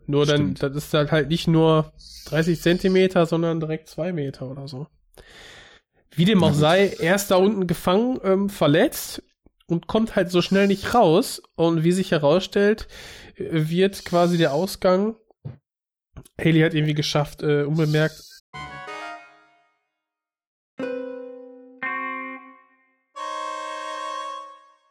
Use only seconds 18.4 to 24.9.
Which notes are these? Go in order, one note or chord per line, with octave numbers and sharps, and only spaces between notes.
C#2 D3 F#5 B5 C6
C#5
D#4 G#4 D5
F5
C4 B4
C4 F#4
D#4 C5 C#5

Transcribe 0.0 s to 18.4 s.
Nur dann, Stimmt. das ist halt halt nicht nur 30 Zentimeter, sondern direkt zwei Meter oder so. Wie dem auch sei, er ist da unten gefangen, ähm, verletzt und kommt halt so schnell nicht raus. Und wie sich herausstellt, äh, wird quasi der Ausgang. Haley hat irgendwie geschafft, äh, unbemerkt